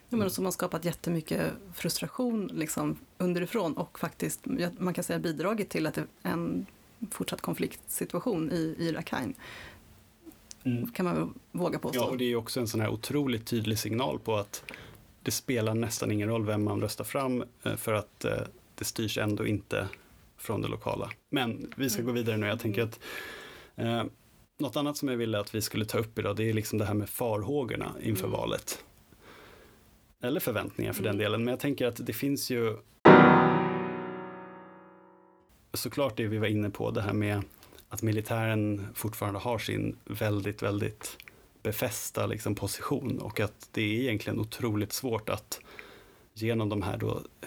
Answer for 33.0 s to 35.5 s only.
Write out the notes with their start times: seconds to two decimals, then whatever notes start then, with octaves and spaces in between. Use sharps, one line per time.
33.05 F#2 B2 D#3 E3 F#3 G3